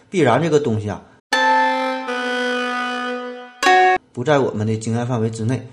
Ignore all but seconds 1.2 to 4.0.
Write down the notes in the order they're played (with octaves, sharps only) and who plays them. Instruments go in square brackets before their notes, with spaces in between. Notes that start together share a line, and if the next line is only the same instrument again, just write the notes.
[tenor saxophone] C4 [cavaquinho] A5
[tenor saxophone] B3
[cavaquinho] F#4 C#5